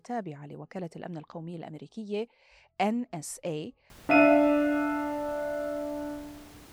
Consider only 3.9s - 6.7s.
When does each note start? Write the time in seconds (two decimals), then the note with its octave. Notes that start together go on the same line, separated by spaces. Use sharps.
4.09 D4 E5 F5 D#7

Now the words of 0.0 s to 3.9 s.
تابعة لوكالة الأمن القومي الأمريكية NSA